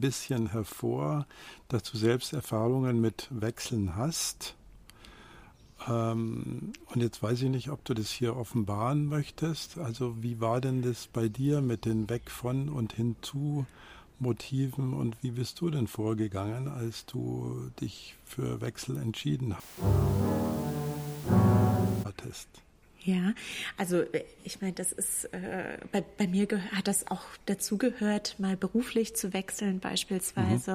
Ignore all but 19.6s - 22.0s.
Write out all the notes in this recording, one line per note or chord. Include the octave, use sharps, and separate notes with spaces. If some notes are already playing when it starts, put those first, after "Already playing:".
C#2 G2
D#2 C#3
D3
G#1 F2 B2 F#3 G3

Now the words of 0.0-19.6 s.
bisschen hervor, dass du selbst Erfahrungen mit Wechseln hast. Ähm, und jetzt weiß ich nicht, ob du das hier offenbaren möchtest. Also wie war denn das bei dir mit den Weg von und hinzu Motiven und wie bist du denn vorgegangen, als du dich für Wechsel entschieden